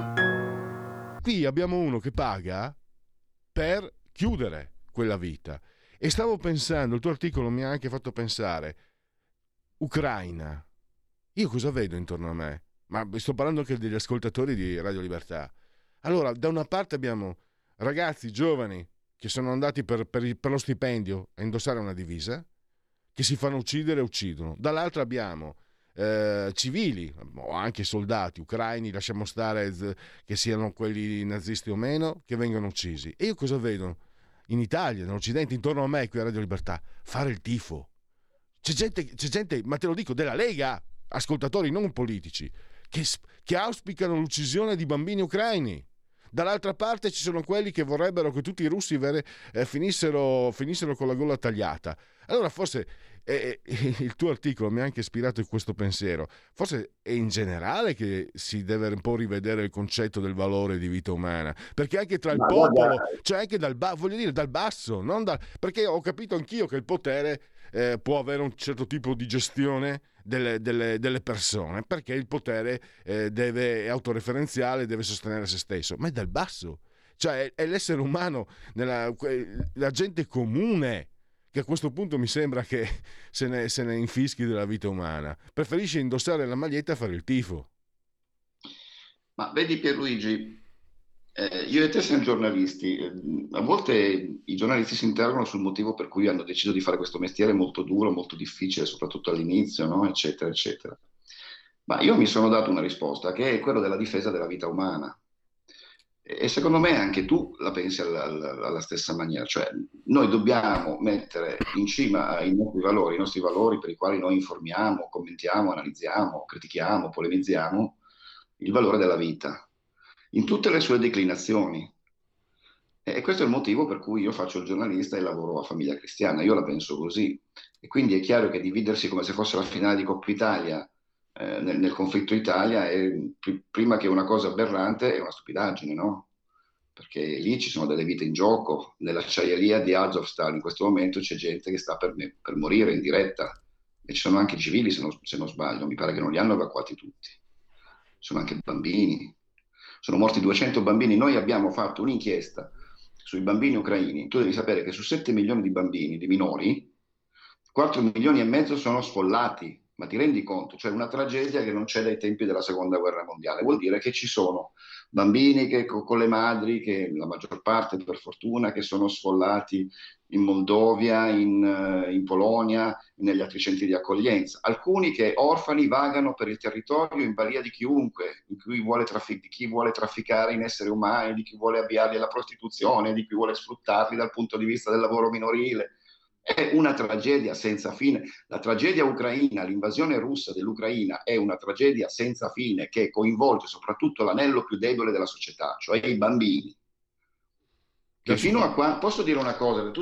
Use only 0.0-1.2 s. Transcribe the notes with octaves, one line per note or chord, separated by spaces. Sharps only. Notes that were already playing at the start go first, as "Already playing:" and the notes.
Already playing: A#2
F#3 G#6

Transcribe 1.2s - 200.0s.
qui abbiamo uno che paga per chiudere quella vita. E stavo pensando, il tuo articolo mi ha anche fatto pensare, Ucraina, io cosa vedo intorno a me? Ma sto parlando anche degli ascoltatori di Radio Libertà. Allora, da una parte abbiamo ragazzi giovani che sono andati per, per, per lo stipendio a indossare una divisa, che si fanno uccidere e uccidono. Dall'altra abbiamo eh, civili o anche soldati ucraini, lasciamo stare che siano quelli nazisti o meno, che vengono uccisi. E io cosa vedo? In Italia, nell'Occidente, intorno a me, qui a Radio Libertà, fare il tifo. C'è gente, c'è gente ma te lo dico, della Lega, ascoltatori non politici, che, che auspicano l'uccisione di bambini ucraini. Dall'altra parte ci sono quelli che vorrebbero che tutti i russi vere, eh, finissero, finissero, con la gola tagliata. Allora forse eh, eh il tuo articolo mi ha anche ispirato in questo pensiero. Forse è in generale che si deve un po' rivedere il concetto del valore di vita umana. Perché anche tra il Ma popolo, guarda... cioè anche dal, voglio dire, dal basso, da, perché ho capito anch'io che il potere eh, può avere un certo tipo di gestione delle, delle, delle persone, perché il potere eh, deve, è autoreferenziale, deve sostenere se stesso, ma è dal basso. Cioè è, l'essere umano, nella, la gente comune che a questo punto mi sembra che se ne, se ne infischi della vita umana. Preferisce indossare la maglietta e fare il tifo. Ma vedi Pierluigi, eh, io e te siamo giornalisti, eh, a volte i giornalisti si interrogano sul motivo per cui hanno deciso di fare questo mestiere molto duro, molto difficile, soprattutto all'inizio, no? eccetera, eccetera. Ma io mi sono dato una risposta che è quella della difesa della vita umana. E secondo me anche tu la pensi alla, alla, alla, stessa maniera, cioè noi dobbiamo mettere in cima ai nostri valori, i nostri valori per i quali noi informiamo, commentiamo, analizziamo, critichiamo, polemizziamo, il valore della vita, in tutte le sue declinazioni. E questo è il motivo per cui io faccio il giornalista e lavoro a Famiglia Cristiana, io la penso così. E quindi è chiaro che dividersi come se fosse la finale di Coppa Italia eh, nel, nel, conflitto Italia è pr- prima che una cosa aberrante è una stupidaggine, no? Perché lì ci sono delle vite in gioco. Nell'acciaieria di Azovstal in questo momento c'è gente che sta per, me, per morire in diretta. E ci sono anche civili, se non, se non sbaglio, mi pare che non li hanno evacuati tutti. Ci sono anche bambini, sono morti 200 bambini. Noi abbiamo fatto un'inchiesta sui bambini ucraini. Tu devi sapere che su 7 milioni di bambini, di minori, 4 milioni e mezzo sono sfollati. Ma ti rendi conto? Cioè una tragedia che non c'è dai tempi della seconda guerra mondiale. Vuol dire che ci sono bambini che, con le madri, che la maggior parte per fortuna, che sono sfollati in Moldovia, in, eh, in, Polonia, negli altri centri di accoglienza. Alcuni che orfani vagano per il territorio in balia di chiunque, traffic- di chi vuole trafficare in esseri umani, di chi vuole avviarli alla prostituzione, di chi vuole sfruttarli dal punto di vista del lavoro minorile. È una tragedia senza fine. La tragedia ucraina, l'invasione russa dell'Ucraina è una tragedia senza fine che coinvolge soprattutto l'anello più debole della società, cioè i bambini che fino a qua posso dire una cosa, tu